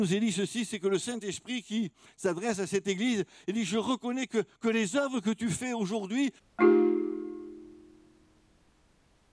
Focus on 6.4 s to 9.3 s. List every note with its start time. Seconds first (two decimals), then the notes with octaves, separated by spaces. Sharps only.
6.59 A3 D#4 F4 G4 G#4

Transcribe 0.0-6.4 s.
nous est dit ceci, c'est que le Saint-Esprit qui s'adresse à cette Église, il dit, je reconnais que les œuvres que tu fais aujourd'hui